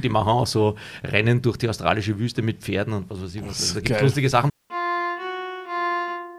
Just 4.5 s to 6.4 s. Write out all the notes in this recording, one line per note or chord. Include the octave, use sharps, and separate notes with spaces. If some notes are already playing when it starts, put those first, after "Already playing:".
F4
F#4
F4